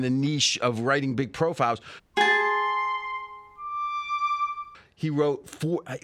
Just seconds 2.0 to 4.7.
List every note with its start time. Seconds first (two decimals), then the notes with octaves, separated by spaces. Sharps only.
2.17 G#4 A5 C6
3.58 D6